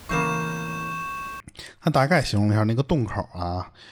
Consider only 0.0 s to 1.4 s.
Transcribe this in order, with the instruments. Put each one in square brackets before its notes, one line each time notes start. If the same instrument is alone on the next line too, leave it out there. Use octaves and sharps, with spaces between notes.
[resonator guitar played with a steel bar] A2 C#3 A#3 [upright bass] E3 C4 [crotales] C#6 G6 E7